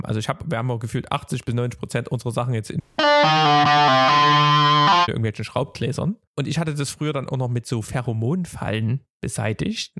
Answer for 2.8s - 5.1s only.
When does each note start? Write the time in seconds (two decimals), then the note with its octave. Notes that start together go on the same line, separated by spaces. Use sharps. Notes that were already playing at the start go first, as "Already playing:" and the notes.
2.99 D#4
3.03 D4
3.24 D#3
3.45 D3
3.66 D3
3.88 C3
4.08 D3
4.87 G3
4.92 F3